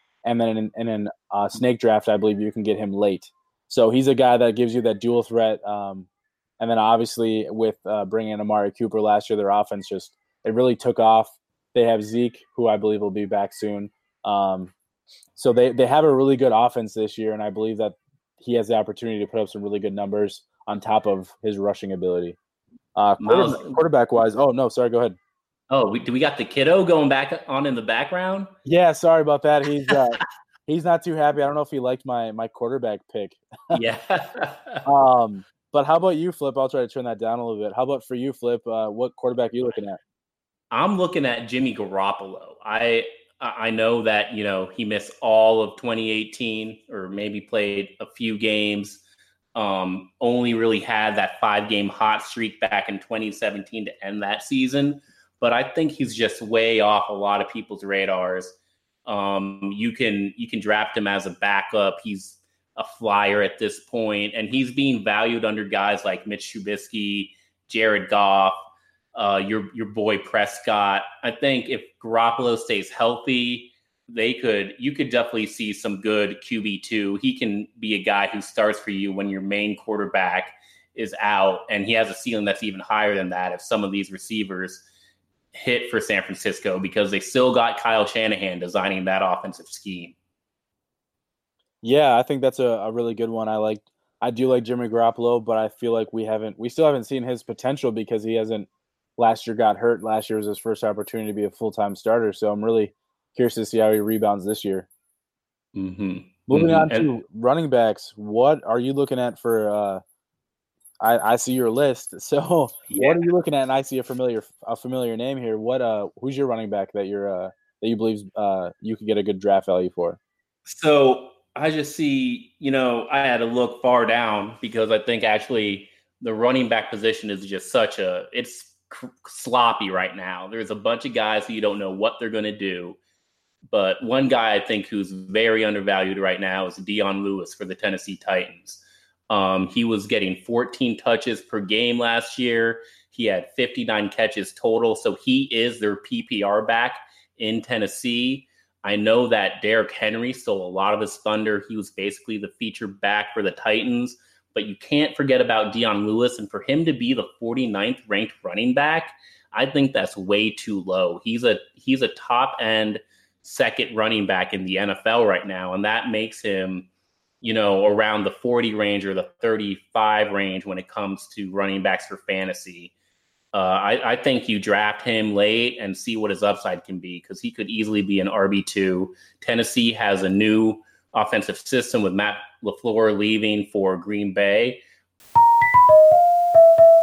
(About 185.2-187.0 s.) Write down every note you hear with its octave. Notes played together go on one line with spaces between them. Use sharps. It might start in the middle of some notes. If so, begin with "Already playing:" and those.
A#5
B6
B5
D#5
F5
E5
E5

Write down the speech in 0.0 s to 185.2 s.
and then in, in an uh, snake draft, I believe you can get him late. So he's a guy that gives you that dual threat. Um, and then obviously with uh, bringing in Amari Cooper last year, their offense just it really took off. They have Zeke, who I believe will be back soon. Um, so they, they have a really good offense this year, and I believe that he has the opportunity to put up some really good numbers on top of his rushing ability. Uh, quarterback wise, oh no, sorry, go ahead. Oh, we, do we got the kiddo going back on in the background? Yeah, sorry about that. He's uh, he's not too happy. I don't know if he liked my my quarterback pick. yeah. um, but how about you, Flip? I'll try to turn that down a little bit. How about for you, Flip? Uh, what quarterback are you looking at? I'm looking at Jimmy Garoppolo. I I know that you know he missed all of 2018, or maybe played a few games. Um, only really had that five game hot streak back in 2017 to end that season. But I think he's just way off a lot of people's radars. Um, you can you can draft him as a backup. He's a flyer at this point, and he's being valued under guys like Mitch Trubisky, Jared Goff, uh, your your boy Prescott. I think if Garoppolo stays healthy, they could you could definitely see some good QB two. He can be a guy who starts for you when your main quarterback is out, and he has a ceiling that's even higher than that if some of these receivers hit for San Francisco because they still got Kyle Shanahan designing that offensive scheme. Yeah, I think that's a, a really good one. I like I do like Jimmy Garoppolo, but I feel like we haven't we still haven't seen his potential because he hasn't last year got hurt. Last year was his first opportunity to be a full time starter. So I'm really curious to see how he rebounds this year. Mm-hmm. Moving mm-hmm. on to and, running backs, what are you looking at for? Uh, I, I see your list. So yeah. what are you looking at? And I see a familiar a familiar name here. What uh, who's your running back that you're uh, that you believe uh, you could get a good draft value for? So I just see, you know, I had to look far down because I think actually the running back position is just such a it's sloppy right now. There's a bunch of guys who you don't know what they're going to do. But one guy I think who's very undervalued right now is Dion Lewis for the Tennessee Titans. Um, he was getting 14 touches per game last year. He had 59 catches total. So he is their PPR back in Tennessee. I know that Derrick Henry stole a lot of his thunder. He was basically the feature back for the Titans but you can't forget about Dion Lewis. And for him to be the 49th ranked running back, I think that's way too low. He's a he's a top end second running back in the NFL right now, and that makes him, you know, around the 40 range or the 35 range when it comes to running backs for fantasy. Uh, I, I, think you draft him late and see what his upside can be because he could easily be an RB two. Tennessee has a new offensive system with Matt LaFleur leaving for Green Bay,